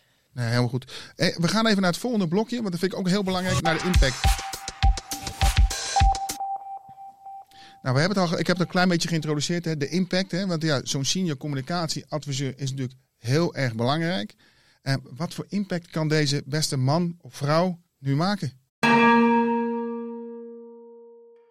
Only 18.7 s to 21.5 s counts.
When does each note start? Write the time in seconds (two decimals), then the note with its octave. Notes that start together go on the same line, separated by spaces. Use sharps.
18.83 A#3 A#5